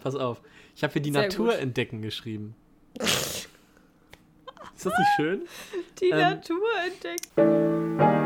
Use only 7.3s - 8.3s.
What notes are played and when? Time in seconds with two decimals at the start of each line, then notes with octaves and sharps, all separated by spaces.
7.37 E3 A3 D4
7.99 D#3 G3 A#3 D#4 G#4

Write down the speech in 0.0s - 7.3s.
Pass auf. Ich habe hier die sehr Natur gut. entdecken geschrieben. Ist das nicht schön? Die ähm, Natur entdecken.